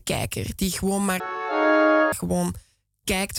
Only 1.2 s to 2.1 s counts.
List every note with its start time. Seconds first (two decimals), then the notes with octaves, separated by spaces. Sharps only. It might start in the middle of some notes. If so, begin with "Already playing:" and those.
Already playing: F#4 A4 C#5
1.48 D#4 G#4 C#5 F5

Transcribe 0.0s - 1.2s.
kijker, die gewoon maar